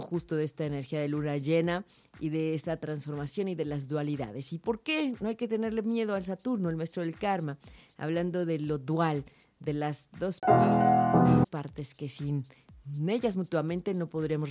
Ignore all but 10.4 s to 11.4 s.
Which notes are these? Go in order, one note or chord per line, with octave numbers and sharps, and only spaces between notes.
F#5
E2 B2 G#3 F5
F#5
F2 C3 D#3 G#3 B3